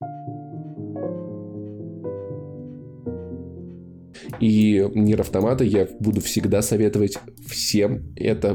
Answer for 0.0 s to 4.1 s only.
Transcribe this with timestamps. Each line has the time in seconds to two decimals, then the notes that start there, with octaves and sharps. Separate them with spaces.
0.01 D3 F5
0.27 D3
0.52 D#3
0.77 G#2
0.96 C#5
1.03 F3 C5
1.28 G#2
1.54 G#2
1.79 E3
2.04 G2 B4
2.30 D3
2.54 E2
2.80 B2
3.06 F2 A#4
3.31 C3
3.56 F3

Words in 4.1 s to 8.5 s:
И Нир Автомата я буду всегда советовать всем. Это